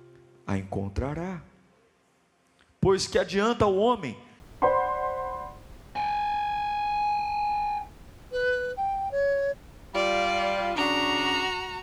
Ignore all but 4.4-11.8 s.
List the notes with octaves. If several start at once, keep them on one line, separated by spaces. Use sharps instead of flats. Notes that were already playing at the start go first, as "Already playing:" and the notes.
C5 D5 F#5 B5 C6
G5 G#5
B4
G5
C#5
G3 F4 D5
C#3 D4 F#4 A#5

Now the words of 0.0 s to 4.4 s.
a encontrará. Pois que adianta o homem